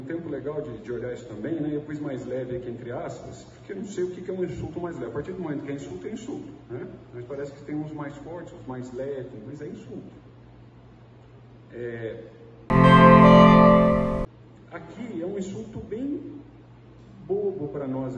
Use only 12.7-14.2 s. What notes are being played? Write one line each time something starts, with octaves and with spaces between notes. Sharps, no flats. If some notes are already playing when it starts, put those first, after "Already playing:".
Already playing: C3 F3 A3
C5
D5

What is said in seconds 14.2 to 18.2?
aqui é um insulto bem bobo para nós